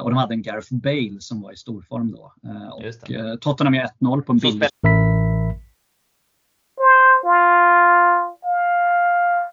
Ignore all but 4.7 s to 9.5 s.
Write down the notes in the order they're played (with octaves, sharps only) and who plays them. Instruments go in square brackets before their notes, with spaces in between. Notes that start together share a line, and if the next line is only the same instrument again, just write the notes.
[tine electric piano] A1 A#4 E5 B5 B6
[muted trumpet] C5
F4
F5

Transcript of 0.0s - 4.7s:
Och de hade en Gareth Bale som var i storform då. Och Tottenham gör 1-0 på en billig straff.